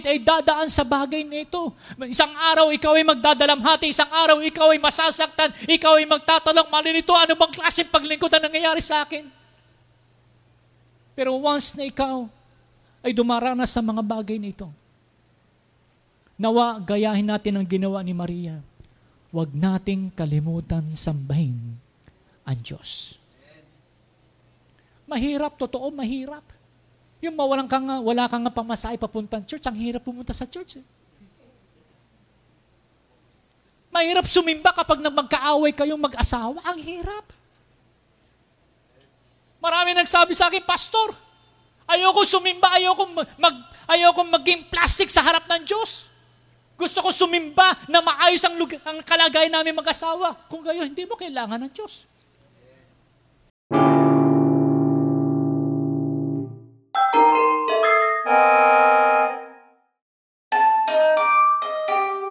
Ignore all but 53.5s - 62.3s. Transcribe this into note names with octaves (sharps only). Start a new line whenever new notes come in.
A#2 D3 C#4 E4 G4 D6
G5 E6 G6
D#4 A#4 A#5
A#4 C6
A4 E5
D#6 E6 G#6 A6 C7
A#6
B3 C4 A#4 D#5 G#5
A5
D#4
D6
D#5
G4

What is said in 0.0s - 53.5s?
ay dadaan sa bagay nito. Isang araw ikaw ay magdadalamhati, isang araw ikaw ay masasaktan, ikaw ay magtatanong, malinito, ano bang klase paglingkod na nangyayari sa akin? Pero once na ikaw ay dumaranas sa mga bagay nito, nawa gayahin natin ang ginawa ni Maria. Huwag nating kalimutan sambahin ang Diyos. Mahirap, totoo, mahirap. Yung mawalan ka nga, wala kang pamasahe papuntang church, ang hirap pumunta sa church. Eh. Mahirap sumimba kapag magkaaway kayong mag-asawa. Ang hirap. Marami nagsabi sa akin, Pastor, ayoko sumimba, ayoko, mag, ayoko maging plastic sa harap ng Diyos. Gusto ko sumimba na maayos ang, ang kalagayan namin mag-asawa. Kung gayon, hindi mo kailangan ng Diyos.